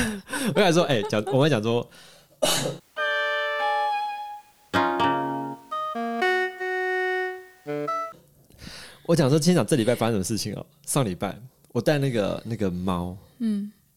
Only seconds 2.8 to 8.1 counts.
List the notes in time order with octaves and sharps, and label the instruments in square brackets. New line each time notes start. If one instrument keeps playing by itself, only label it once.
[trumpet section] A4 D5 [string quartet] G6
[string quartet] G#5
[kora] C#4 D#4 F4
C#3 A#3
[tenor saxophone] D#5
A#3
F#4
F#4
D3
E5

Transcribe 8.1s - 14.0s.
我讲说，今天讲这礼拜发生什么事情哦？上礼拜我带那个那个猫，嗯，